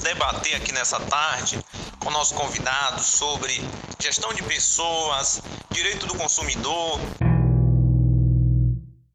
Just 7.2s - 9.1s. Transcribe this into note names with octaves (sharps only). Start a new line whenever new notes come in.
B1 E3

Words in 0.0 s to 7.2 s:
debater aqui nessa tarde com nosso convidado sobre gestão de pessoas, direito do consumidor,